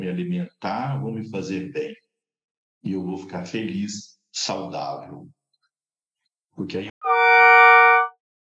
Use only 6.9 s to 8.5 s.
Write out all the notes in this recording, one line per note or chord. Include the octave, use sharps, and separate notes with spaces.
A#4 F#5 D6